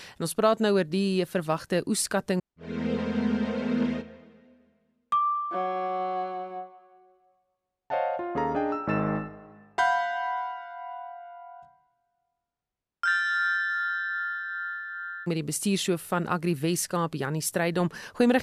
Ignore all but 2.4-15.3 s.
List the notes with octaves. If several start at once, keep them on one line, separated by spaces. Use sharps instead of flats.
E2 G#3 A3 B3 A#4 C5
D6
F#3
C5 C#5 D#5 F5 F#5 A5
F4
D#2 C#4 G#4 A4 F5 A#5
D4 G#4 D#5 G5
E6
G#1 D#3 G#3 E6 A6 E7
F5 F#5 B5 G6
F6 G6 A6